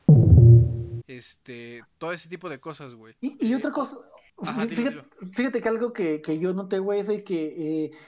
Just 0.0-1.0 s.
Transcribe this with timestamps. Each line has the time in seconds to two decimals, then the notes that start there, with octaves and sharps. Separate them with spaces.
0.09 D3
0.16 A2
0.23 G#2
0.30 E2
0.37 A#2